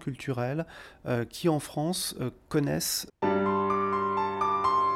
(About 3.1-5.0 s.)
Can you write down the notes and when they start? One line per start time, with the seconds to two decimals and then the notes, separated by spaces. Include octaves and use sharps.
3.22 G2 G3 D4 A5
3.46 C6
3.70 D6
3.93 C6
4.17 A5
4.41 D6
4.64 C6